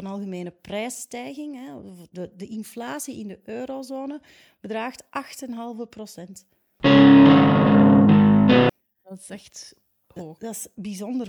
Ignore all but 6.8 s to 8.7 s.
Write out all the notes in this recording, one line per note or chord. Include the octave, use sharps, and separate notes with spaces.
G#2 C#3 C#4
D#3
G#2
D#3
B2 B3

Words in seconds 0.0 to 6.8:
een algemene prijsstijging. Hè. De, de inflatie in de eurozone bedraagt 8,5 procent.